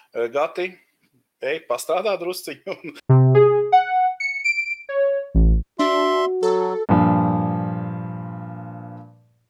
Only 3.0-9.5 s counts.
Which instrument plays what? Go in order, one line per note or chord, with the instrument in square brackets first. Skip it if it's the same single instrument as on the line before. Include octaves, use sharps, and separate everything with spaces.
[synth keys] C3
G#4
F#5
C#7
D7
C#5
A1
[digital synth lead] D4 [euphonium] F#4 [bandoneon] E5 C6
[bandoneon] F#3 [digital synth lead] A4
[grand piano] G2 A#2 F3